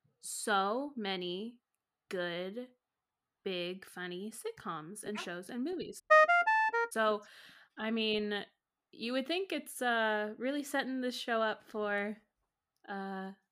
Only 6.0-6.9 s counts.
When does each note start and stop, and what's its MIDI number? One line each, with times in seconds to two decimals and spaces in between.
6.11 6.24 75
6.28 6.41 77
6.47 6.68 81
6.73 6.84 70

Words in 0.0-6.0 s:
so many good, big, funny sitcoms and shows and movies.